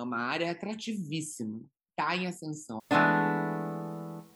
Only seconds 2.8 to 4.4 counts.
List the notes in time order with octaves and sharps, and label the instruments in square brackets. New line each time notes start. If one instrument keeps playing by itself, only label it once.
[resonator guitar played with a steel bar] E3 G#3 A3 B3 D4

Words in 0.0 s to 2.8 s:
uma área atrativíssima. está em ascensão.